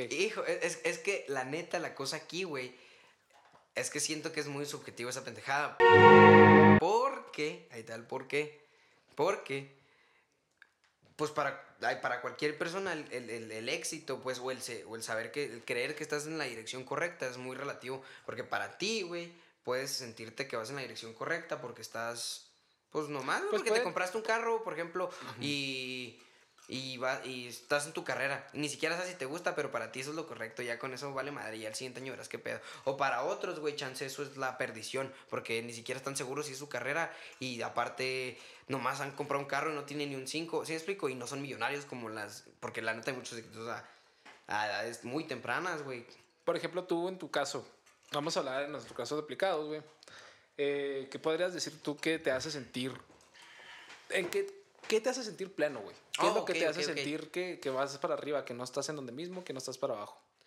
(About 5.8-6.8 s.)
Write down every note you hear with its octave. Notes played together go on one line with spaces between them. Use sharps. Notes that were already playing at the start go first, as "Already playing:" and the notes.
Already playing: F#4 A#4
G#2 D#3